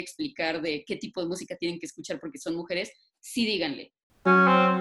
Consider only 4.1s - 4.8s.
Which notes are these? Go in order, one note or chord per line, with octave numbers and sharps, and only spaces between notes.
F#3 C#4
C4